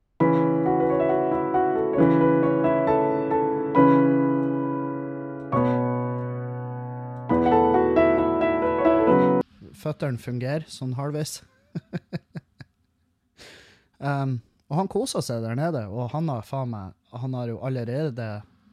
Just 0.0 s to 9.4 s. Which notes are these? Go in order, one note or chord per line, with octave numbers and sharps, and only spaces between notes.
C#3 E3 C#4 B4 B5
F#4 F#5
B4
C#5
E5
F#4 F#5
E4 E5
F#4 F#5
A4
C#5
C#3 E3 C#4 B4
B4
C#4 C#5
E4 E5
A4 A5
A4 A5
C#3 E3 C#4 B4 B5
B2 B3 C#5 C#6
E2 E3 B3 B4 B5
F#5
A4 A5
F#4 F#5
E4 E5
E4 E5
E4 E5
B4
C#5
E4 E5
A4
C#3 F#3 B3 B4